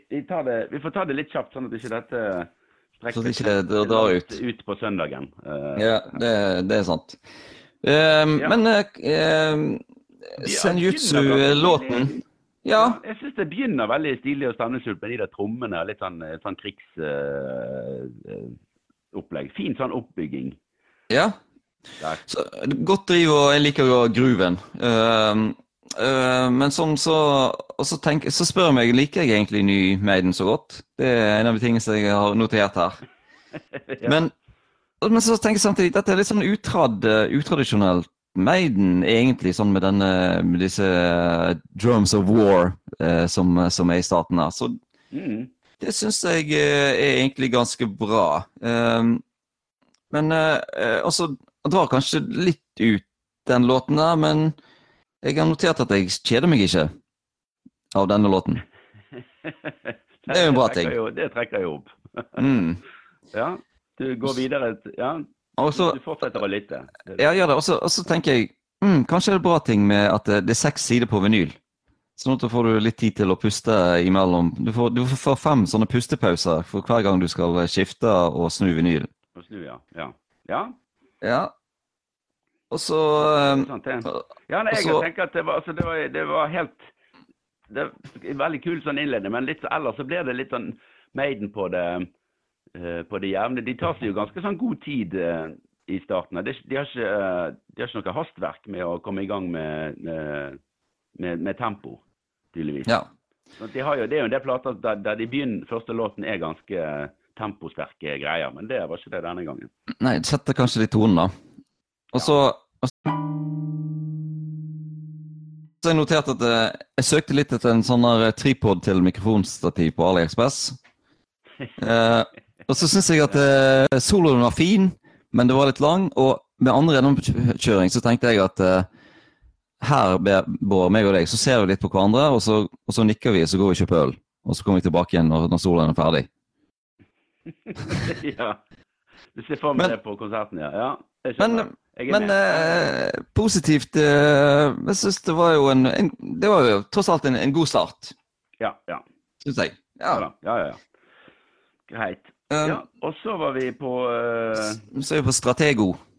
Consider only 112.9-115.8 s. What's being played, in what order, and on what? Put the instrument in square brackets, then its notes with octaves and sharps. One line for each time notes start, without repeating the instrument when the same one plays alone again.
[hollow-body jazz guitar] D#3 D4 G5 B5